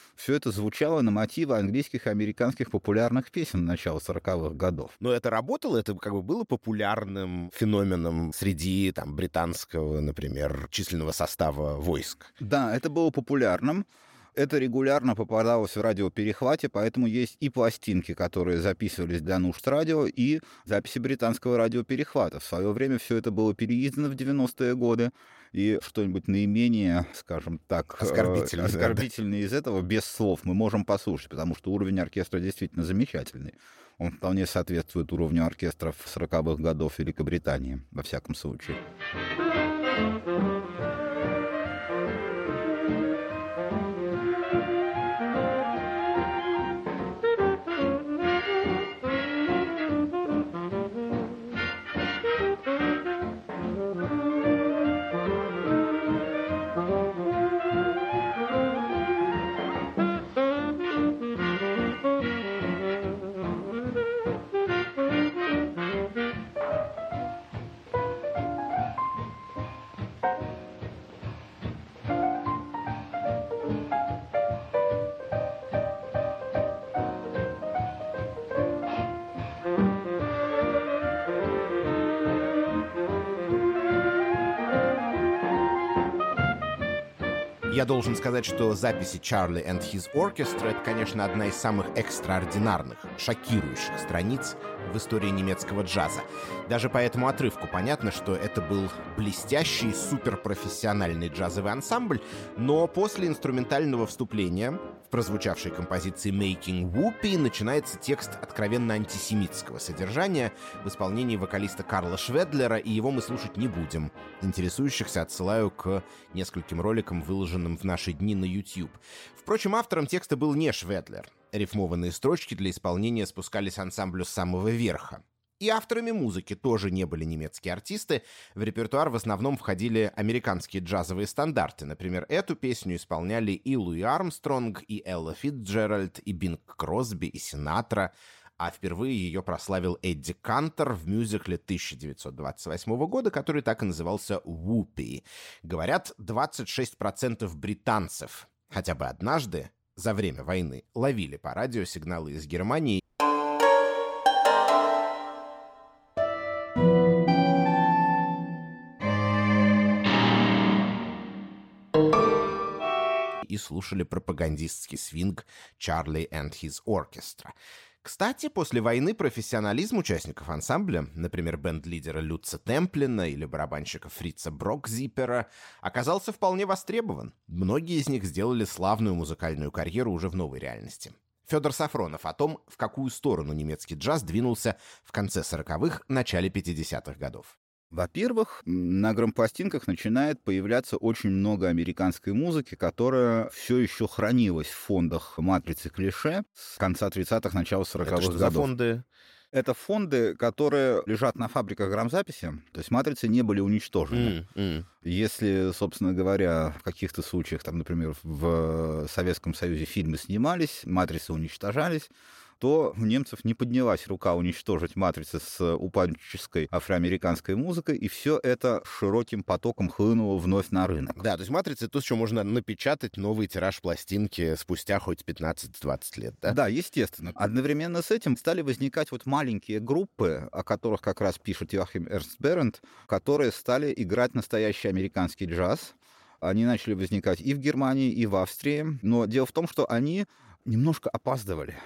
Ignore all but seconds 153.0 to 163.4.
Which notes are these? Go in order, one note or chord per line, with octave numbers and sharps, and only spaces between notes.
D3
A#4 C#5
G5
G#3 C4 A#4 D5
D3 C4 E5
D5 E5
E3 F3 B3 B4
C#4 G5
A5
G#2 C5 D5
A#2 F#3 G3 A#3 C#4 D#4
D#3
G3 A3 D6
F#4 G4 E5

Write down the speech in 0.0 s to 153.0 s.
Все это звучало на мотивы английских и американских популярных песен начала 40-х годов. Но это работало, это как бы было популярным феноменом среди там, британского, например, численного состава войск. Да, это было популярным. Это регулярно попадалось в радиоперехвате, поэтому есть и пластинки, которые записывались для нужд радио, и записи британского радиоперехвата. В свое время все это было переиздано в 90-е годы, и что-нибудь наименее, скажем так, оскорбительное, э, оскорбительное да. из этого без слов мы можем послушать, потому что уровень оркестра действительно замечательный. Он вполне соответствует уровню оркестров 40-х годов Великобритании, во всяком случае. Я должен сказать, что записи Charlie and His Orchestra— это, конечно, одна из самых экстраординарных, шокирующих страниц в истории немецкого джаза. Даже по этому отрывку понятно, что это был блестящий, суперпрофессиональный джазовый ансамбль, но после инструментального вступления в прозвучавшей композиции «Making Whoopi» начинается текст откровенно антисемитского содержания в исполнении вокалиста Карла Шведлера, и его мы слушать не будем. Интересующихся отсылаю к нескольким роликам, выложенным в наши дни на YouTube. Впрочем, автором текста был не Шведлер. Рифмованные строчки для исполнения спускались ансамблю с самого верха. И авторами музыки тоже не были немецкие артисты. В репертуар в основном входили американские джазовые стандарты. Например, эту песню исполняли и Луи Армстронг, и Элла Фитджеральд, и Бинг Кросби, и Синатра. А впервые ее прославил Эдди Кантер в мюзикле 1928 года, который так и назывался «Вупи». Говорят, 26% британцев хотя бы однажды за время войны ловили по радио сигналы из Германии